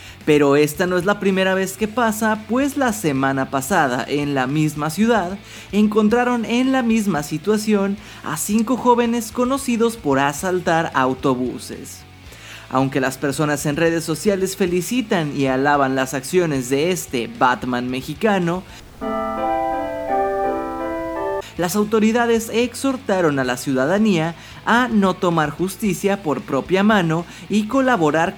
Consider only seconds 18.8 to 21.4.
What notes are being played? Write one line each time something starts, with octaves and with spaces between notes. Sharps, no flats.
A3 C4 A4 E5
E4 C5 E5 G5
D4 C5 E5
C4 G4 D5 G5
C4 E4 A4 C5
E4 C5 E5
G4 D5 A5